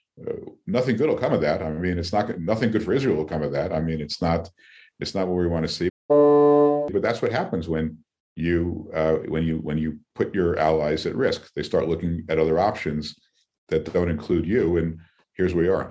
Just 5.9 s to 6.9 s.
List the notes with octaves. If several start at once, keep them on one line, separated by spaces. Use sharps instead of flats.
D3